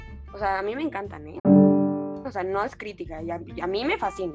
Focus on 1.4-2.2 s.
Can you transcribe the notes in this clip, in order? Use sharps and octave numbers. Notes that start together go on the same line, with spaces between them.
D3 G3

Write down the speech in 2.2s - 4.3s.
O sea, no es crítica, y a, y a mí me fascina.